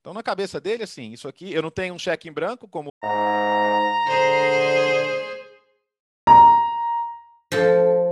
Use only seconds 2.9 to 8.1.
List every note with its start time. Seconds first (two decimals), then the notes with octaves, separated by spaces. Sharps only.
3.03 G#2 A#5
4.07 D3 G#4 C5
6.27 A#5
7.52 F3 A4